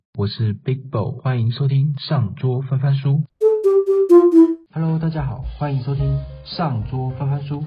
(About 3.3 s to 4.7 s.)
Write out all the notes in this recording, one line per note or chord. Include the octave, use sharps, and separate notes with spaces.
A4
G4
G4
F4
E4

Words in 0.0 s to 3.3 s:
我是 Big Bo，欢迎收听上桌翻翻书。